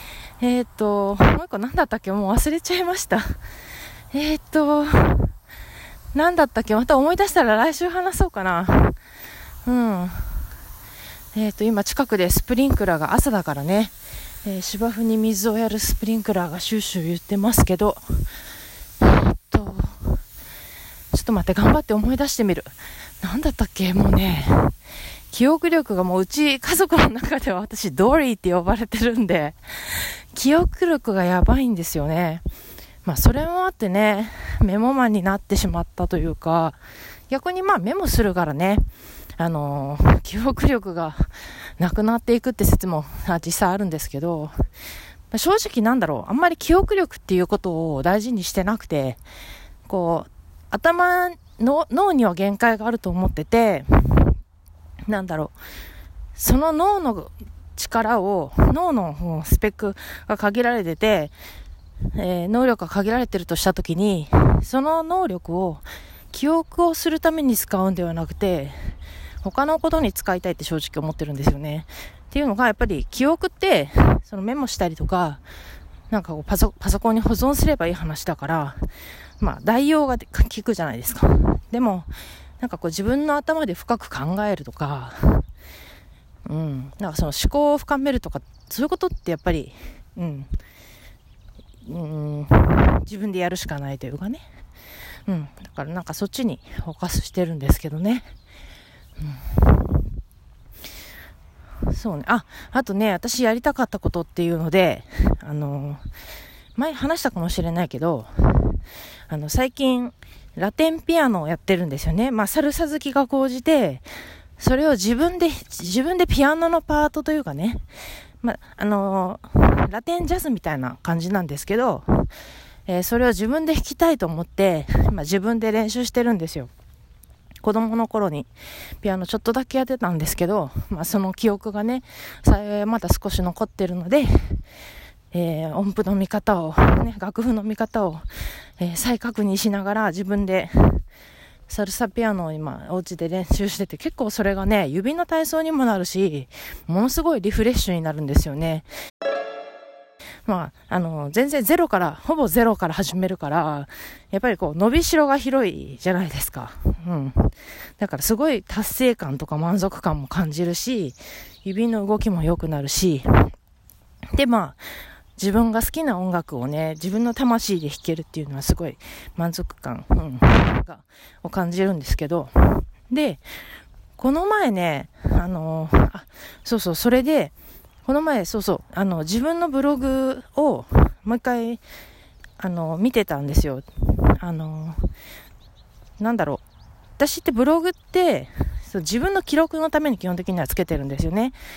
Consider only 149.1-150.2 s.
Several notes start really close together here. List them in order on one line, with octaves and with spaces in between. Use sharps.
E5 C#5 A4 D5 F5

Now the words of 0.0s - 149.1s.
えっ、と、もう一個何だったっけ？もう忘れちゃいました。えっ、ー、と、何だったっけ？また思い出したら来週話そうかな。うん。えっ、と、今近くでスプリンクラーが朝だからね、えー、芝生に水をやるスプリンクラーがシューシュー言ってますけど、えっと、ちょっと待って、頑張って思い出してみる。何だったっけ？もうね、記憶力がもううち家族の中では私ドリーって呼ばれてるんで、記憶力がやばいんですよね。まあそれもあってね、メモ魔になってしまったというか、逆にまあメモするからね、あのー、記憶力がなくなっていくって説も実際あるんですけど、正直なんだろう、あんまり記憶力っていうことを大事にしてなくて、こう、頭の、脳には限界があると思ってて、なんだろう、その脳の力を、脳のスペックが限られてて、えー、能力が限られてるとしたときに、その能力を記憶をするために使うんではなくて、他のことに使いたいって正直思ってるんですよね。っていうのが、やっぱり記憶って、そのメモしたりとか、なんかこうパソパソコンに保存すればいい話だから、まあ代用が効くじゃないですか。でも、なんかこう自分の頭で深く考えるとか、うん、なんかその思考を深めるとか、そういうことってやっぱり、うん、うん、自分でやるしかないというかね。うん、だからなんかそっちにフォーカスしてるんですけどね。うん、そうね。あ、あとね、私やりたかったことっていうので、あの、前話したかもしれないけど、あの、最近、ラテンピアノをやってるんですよね。まあ、サルサ好きが高じて、それを自分で、自分でピアノのパートというかね、まあ、あのー、ラテンジャズみたいな感じなんですけど、えー、それを自分で弾きたいと思って、まあ、自分で練習してるんですよ。子供の頃にピアノちょっとだけやってたんですけど、まあ、その記憶がね、幸いまだ少し残ってるので、えー、音符の見方を、ね、楽譜の見方を、えー、再確認しながら自分でサルサピアノを今お家で練習してて結構それがね、指の体操にもなるし、ものすごいリフレッシュになるんですよね。